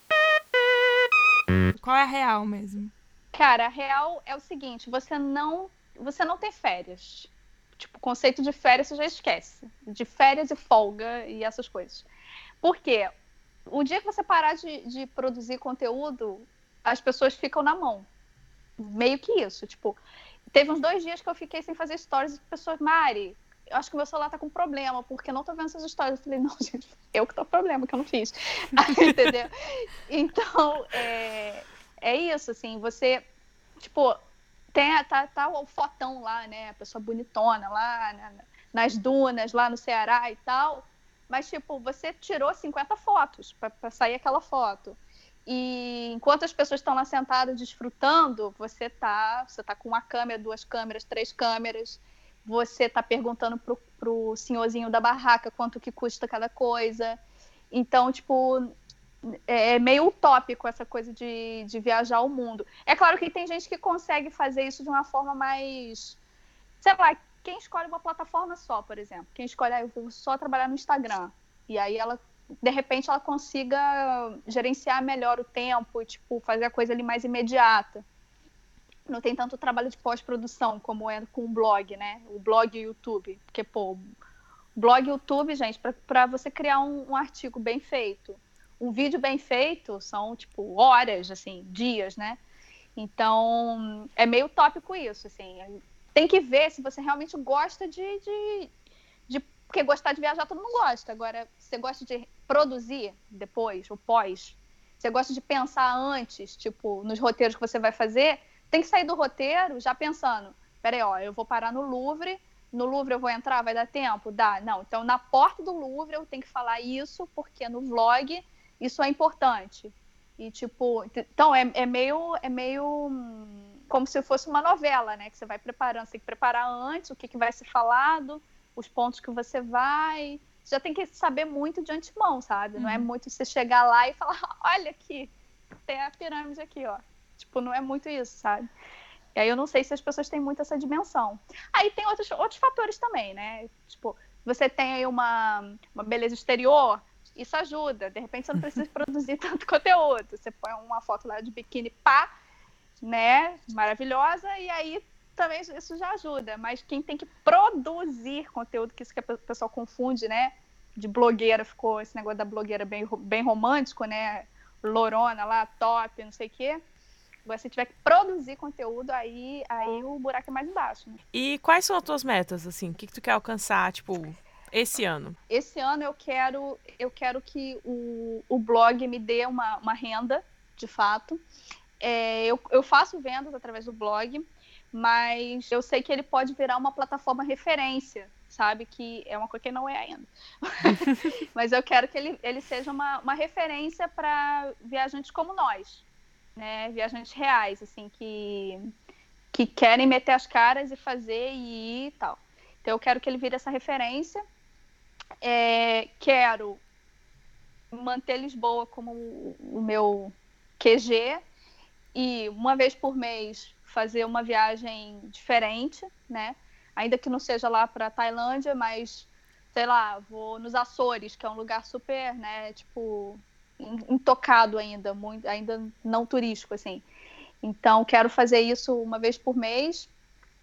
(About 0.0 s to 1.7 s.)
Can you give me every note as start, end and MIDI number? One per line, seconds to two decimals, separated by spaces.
0.11 0.37 75
0.54 1.06 71
1.12 1.40 87
1.48 1.71 42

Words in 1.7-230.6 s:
Qual é a real mesmo? Cara, a real é o seguinte: você não você não tem férias. Tipo, o conceito de férias você já esquece. De férias e folga e essas coisas. Por quê? O dia que você parar de, de produzir conteúdo, as pessoas ficam na mão. Meio que isso. Tipo, teve uns dois dias que eu fiquei sem fazer stories e pessoas, Mari, eu acho que o meu celular tá com problema, porque não tô vendo essas histórias. Eu falei, não, gente, eu que tô com problema, que eu não fiz. Entendeu? Então, é, é isso, assim, você, tipo, tem, tá, tá o fotão lá, né? A pessoa bonitona lá nas dunas, lá no Ceará e tal. Mas, tipo, você tirou 50 fotos para sair aquela foto. E enquanto as pessoas estão lá sentadas desfrutando, você tá, você tá com uma câmera, duas câmeras, três câmeras. Você tá perguntando pro, pro senhorzinho da barraca quanto que custa cada coisa. Então, tipo, é, é meio utópico essa coisa de, de viajar o mundo. É claro que tem gente que consegue fazer isso de uma forma mais. Sei lá, quem escolhe uma plataforma só, por exemplo. Quem escolhe, ah, eu vou só trabalhar no Instagram. E aí ela, de repente, ela consiga gerenciar melhor o tempo e, tipo, fazer a coisa ali mais imediata. Não tem tanto trabalho de pós-produção como é com o blog, né? O blog e o YouTube. Porque, pô, blog e YouTube, gente, para você criar um, um artigo bem feito um vídeo bem feito são, tipo, horas, assim, dias, né? Então, é meio tópico isso, assim. Tem que ver se você realmente gosta de, de, de... Porque gostar de viajar todo mundo gosta. Agora, você gosta de produzir depois, o pós, você gosta de pensar antes, tipo, nos roteiros que você vai fazer, tem que sair do roteiro já pensando, peraí, ó, eu vou parar no Louvre, no Louvre eu vou entrar, vai dar tempo? Dá. Não, então na porta do Louvre eu tenho que falar isso, porque no vlog isso é importante. E, tipo, então é, é meio. É meio hum, como se fosse uma novela, né? Que você vai preparando, você tem que preparar antes o que, que vai ser falado, os pontos que você vai. Você já tem que saber muito de antemão, sabe? Uhum. Não é uhum. muito você chegar lá e falar, olha aqui, tem a pirâmide aqui, ó. Tipo, não é muito isso, sabe? E aí eu não sei se as pessoas têm muito essa dimensão. Aí tem outros, outros fatores também, né? Tipo, você tem aí uma, uma beleza exterior, isso ajuda. De repente você não precisa produzir tanto conteúdo. Você põe uma foto lá de biquíni pá, né? Maravilhosa, e aí também isso já ajuda. Mas quem tem que produzir conteúdo, que isso que a pessoa confunde, né? De blogueira, ficou esse negócio da blogueira bem, bem romântico, né? Lorona lá, top, não sei o quê. Agora, tiver que produzir conteúdo, aí, aí o buraco é mais embaixo. Né? E quais são as tuas metas, assim? O que, que tu quer alcançar, tipo, esse ano? Esse ano eu quero, eu quero que o, o blog me dê uma, uma renda, de fato. É, eu, eu faço vendas através do blog, mas eu sei que ele pode virar uma plataforma referência, sabe? Que é uma coisa que não é ainda. mas eu quero que ele, ele seja uma, uma referência para viajantes como nós, né? Viajantes reais, assim, que, que querem meter as caras e fazer e ir e tal. Então eu quero que ele vire essa referência é, quero manter Lisboa como o meu QG e uma vez por mês fazer uma viagem diferente, né? Ainda que não seja lá para Tailândia, mas sei lá, vou nos Açores, que é um lugar super, né, tipo intocado ainda, muito, ainda não turístico assim. Então, quero fazer isso uma vez por mês